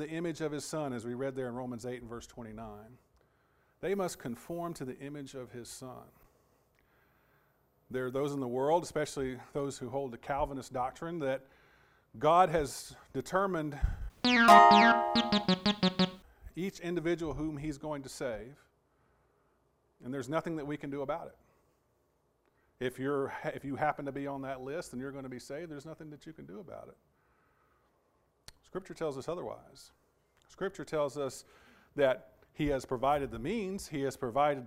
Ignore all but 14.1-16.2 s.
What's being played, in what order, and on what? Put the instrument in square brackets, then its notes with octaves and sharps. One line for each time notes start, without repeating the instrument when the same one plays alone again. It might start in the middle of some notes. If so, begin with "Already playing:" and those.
[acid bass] B3
A#3
[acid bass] G#3 [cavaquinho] F4 G#4 D#5 A#5
[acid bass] G#3
A#3
A#3
G#3
F#3
G#3
F#3
F#3